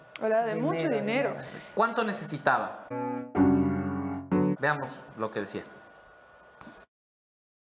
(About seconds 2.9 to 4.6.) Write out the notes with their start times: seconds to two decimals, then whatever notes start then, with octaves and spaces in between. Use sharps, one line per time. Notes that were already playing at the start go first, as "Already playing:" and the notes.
Already playing: B2 C#4
3.35 F#2 C#3 G3 D4 F#4
4.32 D3 F#3 B3